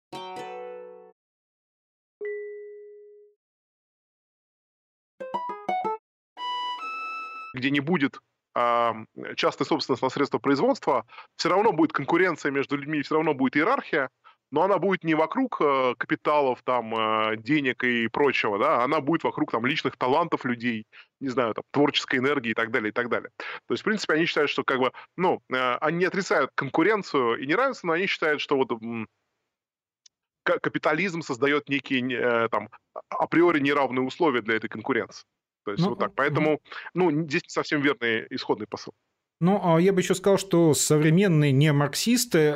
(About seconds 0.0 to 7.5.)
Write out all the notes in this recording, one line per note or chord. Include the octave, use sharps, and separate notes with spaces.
F#3 G5 D6
A4 B4
G#4 B6
C5
B5
G#4
F#5
A4
B5
E6